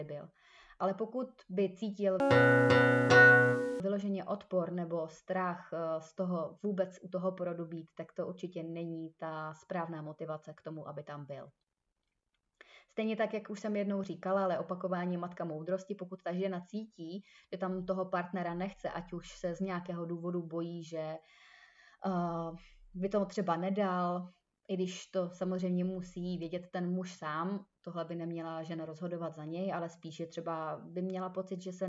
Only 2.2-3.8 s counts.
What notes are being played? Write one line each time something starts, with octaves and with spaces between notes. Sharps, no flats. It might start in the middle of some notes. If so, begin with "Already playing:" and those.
Already playing: C#4 F4
B2
B2
B2 F#4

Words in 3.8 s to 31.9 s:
vyloženě odpor nebo strach eh, z toho vůbec u toho porodu být, tak to určitě není ta správná motivace k tomu, aby tam byl. Stejně tak, jak už jsem jednou říkala, ale opakování matka moudrosti, pokud ta žena cítí, že tam toho partnera nechce, ať už se z nějakého důvodu bojí, že uh, by to třeba nedal, i když to samozřejmě musí vědět ten muž sám, tohle by neměla žena rozhodovat za něj, ale spíše třeba by měla pocit, že se